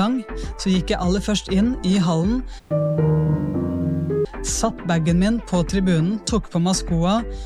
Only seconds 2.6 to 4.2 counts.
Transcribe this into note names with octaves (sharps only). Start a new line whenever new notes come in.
D#3 D5
D#2 A#4
G1
F2
D#3
G#4